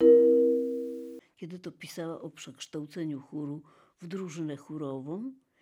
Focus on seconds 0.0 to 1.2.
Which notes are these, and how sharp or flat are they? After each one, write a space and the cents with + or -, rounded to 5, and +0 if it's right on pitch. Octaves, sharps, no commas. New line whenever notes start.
C4 +0 E4 +0 A#4 +30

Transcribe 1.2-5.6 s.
kiedy to pisała o przekształceniu chóru w drużynę chórową